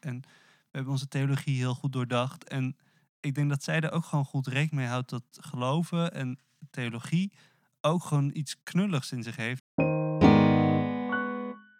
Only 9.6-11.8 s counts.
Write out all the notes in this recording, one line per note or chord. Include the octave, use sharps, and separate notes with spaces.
D#3 C5 D#7
G#2 D#3 G#3 B3 D5
C#6 F#6